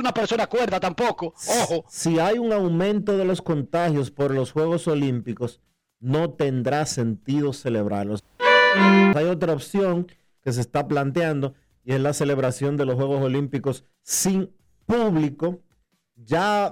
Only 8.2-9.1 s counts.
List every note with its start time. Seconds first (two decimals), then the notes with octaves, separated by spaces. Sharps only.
8.41 B4 D5
8.75 G3 F4